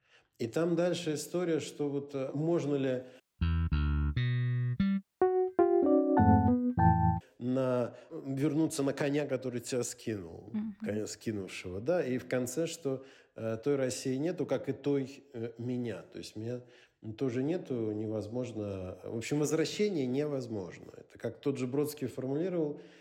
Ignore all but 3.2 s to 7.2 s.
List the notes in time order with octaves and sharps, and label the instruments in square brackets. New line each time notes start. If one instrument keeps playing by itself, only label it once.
[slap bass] E2
D2
B2
G3
[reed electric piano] F#4
F4 G4
C#4 D#4 F#4 D5
F2 G#2 A3 C4 F#5 A5
B3
F2 A2 E3 G5 A5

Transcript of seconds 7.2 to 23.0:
на, вернуться на коня, который тебя скинул, mm-hmm. коня скинувшего, да, и в конце, что э, той России нету, как и той э, меня, то есть меня тоже нету, невозможно, в общем, возвращение невозможно. Это как тот же Бродский формулировал,